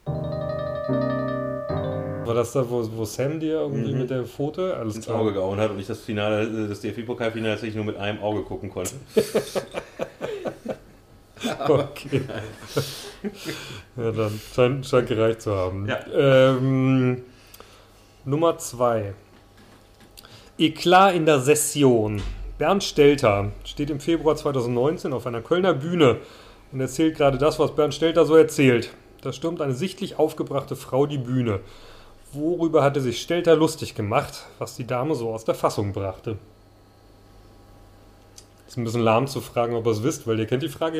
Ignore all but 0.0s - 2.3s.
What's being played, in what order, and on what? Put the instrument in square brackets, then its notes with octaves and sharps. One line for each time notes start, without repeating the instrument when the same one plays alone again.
[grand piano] F1 D#2 D#3 [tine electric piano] D5
[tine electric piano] D#5
D5
D#5
D5
D#5
D5
D#5
D5
D#5
[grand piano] C2 C3 G3 A#3 D4 [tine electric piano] D5
[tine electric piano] D#5
D5
D#5
D5
[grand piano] G#1 G2 D3 [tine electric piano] D#5
[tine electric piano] D5
C5
D5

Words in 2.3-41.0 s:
war das da, wo, wo Sam dir irgendwie Mhm. mit der Pfote? Alles ins klar. Auge gehauen hat und ich das Finale, das DFB-Pokalfinale tatsächlich nur mit einem Auge gucken konnte. Okay. ja, dann scheint, scheint gereicht zu haben. Ja. Ähm, Nummer 2. Eklat in der Session. Bernd Stelter steht im Februar 2019 auf einer Kölner Bühne und erzählt gerade das, was Bernd Stelter so erzählt. Da stürmt eine sichtlich aufgebrachte Frau die Bühne. Worüber hatte sich Stelter lustig gemacht, was die Dame so aus der Fassung brachte? Ist ein bisschen lahm zu fragen, ob ihr es wisst, weil ihr kennt die Frage